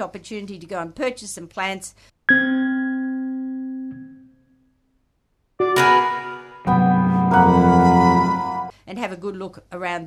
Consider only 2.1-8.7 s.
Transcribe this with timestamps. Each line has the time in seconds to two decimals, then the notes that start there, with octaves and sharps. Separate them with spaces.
2.29 C4 G#6
5.60 F#4 D5
5.76 B3 G#4 A#4 B4
6.67 G2 C3 F#3 B3 G5
7.31 F2 A#3 F#5 B5